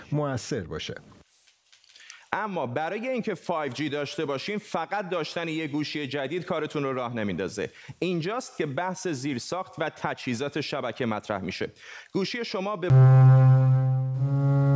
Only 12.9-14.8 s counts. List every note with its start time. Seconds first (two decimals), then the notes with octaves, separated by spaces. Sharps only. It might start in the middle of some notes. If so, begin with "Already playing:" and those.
Already playing: C3
14.18 C#3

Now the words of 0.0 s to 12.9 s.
موثر باشه. اما برای اینکه 5G داشته باشیم فقط داشتن یه گوشی جدید کارتون رو راه نمیندازه. اینجاست که بحث زیرساخت و تجهیزات شبکه مطرح میشه. گوشی شما به